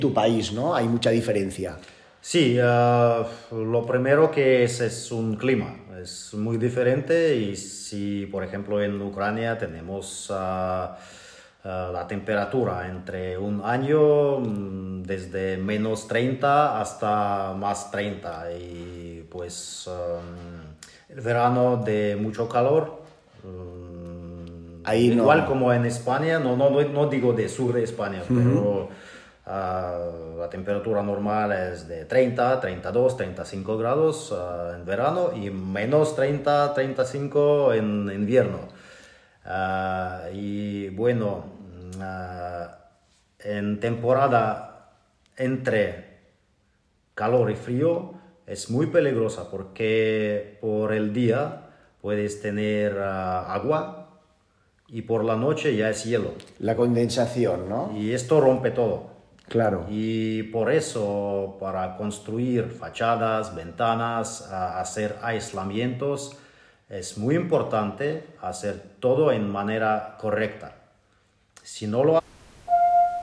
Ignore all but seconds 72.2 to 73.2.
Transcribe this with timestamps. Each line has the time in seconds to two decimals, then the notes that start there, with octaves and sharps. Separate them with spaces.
72.69 F5